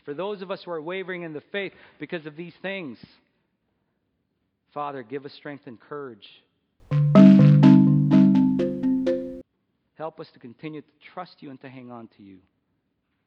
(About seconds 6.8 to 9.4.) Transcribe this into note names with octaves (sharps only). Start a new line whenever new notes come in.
D3
G3 C4 D#4
D3
G3 C4 D#4
D3
G3 C4 D#4
C4
F4 C5
C4
F4 C5